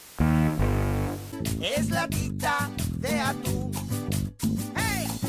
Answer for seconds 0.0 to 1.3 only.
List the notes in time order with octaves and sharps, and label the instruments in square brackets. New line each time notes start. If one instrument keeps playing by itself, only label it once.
[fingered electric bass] D#2
G1